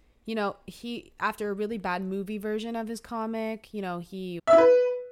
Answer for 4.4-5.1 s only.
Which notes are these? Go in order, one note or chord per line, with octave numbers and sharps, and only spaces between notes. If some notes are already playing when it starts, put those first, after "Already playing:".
E5
E4
B4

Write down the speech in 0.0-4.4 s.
you know, he, after a really bad movie version of his comic, you know, he